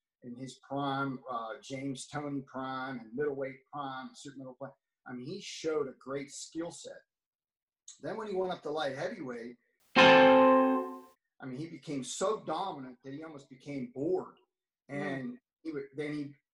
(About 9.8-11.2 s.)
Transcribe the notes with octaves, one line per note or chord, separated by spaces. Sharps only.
C4 F#4 A4 C5 G#5 A5